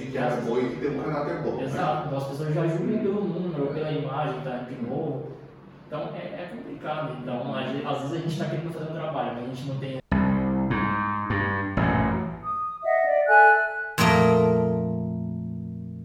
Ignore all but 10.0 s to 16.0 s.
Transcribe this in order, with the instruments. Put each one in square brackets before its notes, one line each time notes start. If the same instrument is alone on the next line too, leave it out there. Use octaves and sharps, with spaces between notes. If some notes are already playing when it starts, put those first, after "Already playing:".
[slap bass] C2
G#2
G2
A1 F#2 A#2
[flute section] D#6
D#5 E5 F#5
D5
A4 E5 G#5 F#6
[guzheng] F2 A#2 A3 A#3 D#5